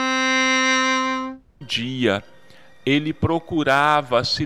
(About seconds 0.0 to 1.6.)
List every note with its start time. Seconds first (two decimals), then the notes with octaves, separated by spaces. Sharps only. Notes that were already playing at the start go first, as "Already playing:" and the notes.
Already playing: C4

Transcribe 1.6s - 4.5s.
dia, ele procurava se